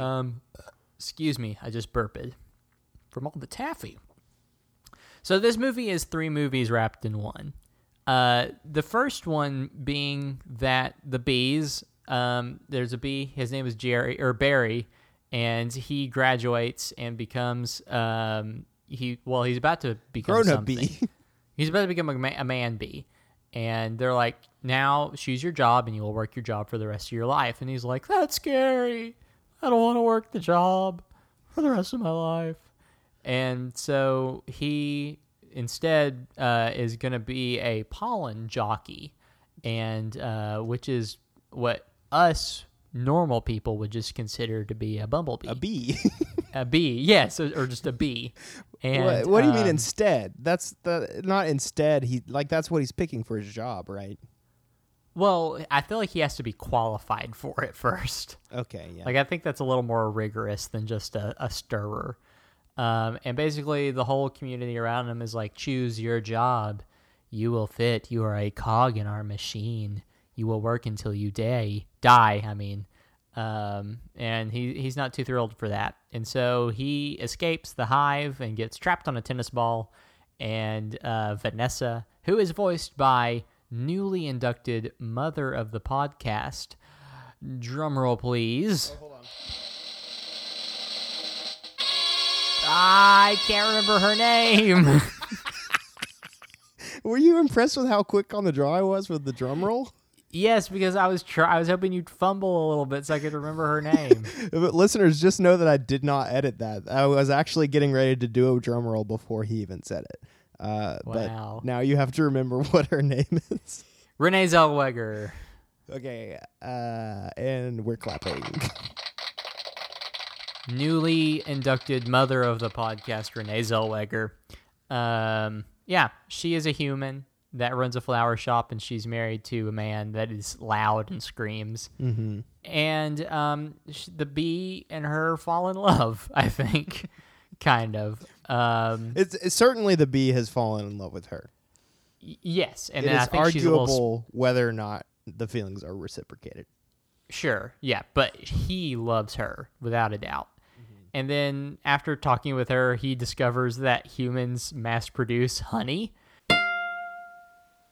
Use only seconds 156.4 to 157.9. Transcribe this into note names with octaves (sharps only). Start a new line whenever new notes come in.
F5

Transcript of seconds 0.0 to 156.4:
Um, excuse me, I just burped from all the taffy. So this movie is three movies wrapped in one. Uh, the first one being that the bees. Um, there's a bee. His name is Jerry or Barry, and he graduates and becomes um he well he's about to become Grown up bee. He's about to become a, ma- a man bee. And they're like, now choose your job and you will work your job for the rest of your life. And he's like, that's scary. I don't want to work the job for the rest of my life. And so he instead uh, is going to be a pollen jockey, and uh, which is what us normal people would just consider to be a bumblebee. a bee. A bee, yes, or, or just a bee. And what, what do you mean um, instead? That's the not instead. He like that's what he's picking for his job, right? Well, I feel like he has to be qualified for it first. Okay, yeah. Like I think that's a little more rigorous than just a, a stirrer. Um, and basically, the whole community around him is like, choose your job. You will fit. You are a cog in our machine. You will work until you die. Die, I mean. Um, and he he's not too thrilled for that. And so he escapes the hive and gets trapped on a tennis ball. And uh, Vanessa, who is voiced by newly inducted mother of the podcast, drumroll please. I can't remember her name. Were you impressed with how quick on the draw I was with the drum roll? Yes, because I was try- I was hoping you'd fumble a little bit so I could remember her name. But listeners, just know that I did not edit that. I was actually getting ready to do a drum roll before he even said it. Uh, Wow. But now you have to remember what her name is. Renee Zellweger. Okay, uh, and we're clapping. newly inducted mother of the podcast, Renee Zellweger. Um, yeah, she is a human that runs a flower shop, and she's married to a man that is loud and screams. mm-hmm. And um, the bee and her fall in love. I think, kind of. Um, It's, it's certainly the bee has fallen in love with her. y- yes, and it's then I she's a little arguable whether or not the feelings are reciprocated. Sure, yeah, but he loves her without a doubt. And then after talking with her, he discovers that humans mass produce honey.